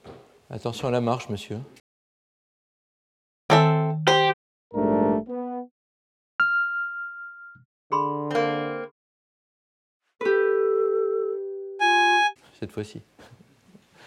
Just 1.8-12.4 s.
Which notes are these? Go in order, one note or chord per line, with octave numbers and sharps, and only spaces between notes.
D#3 C4 A4 E5 G#5
G4 C5
A#1 G#2 G3 A3 D4 A#4
B3
F6
D3 G#4 B5 C6
A#3 C4
G4 A4 B4
F4 G#5